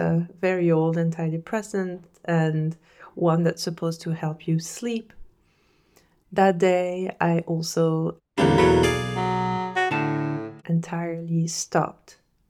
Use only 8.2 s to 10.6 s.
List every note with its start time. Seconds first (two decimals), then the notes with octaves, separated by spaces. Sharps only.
8.38 A1 E2 D3 G3 A#3 C4 D4
8.58 B1 E2 F#3 A4 B5
8.83 G#4 D5 F5
9.16 F#3
9.76 F#4
9.91 A2 D3 A5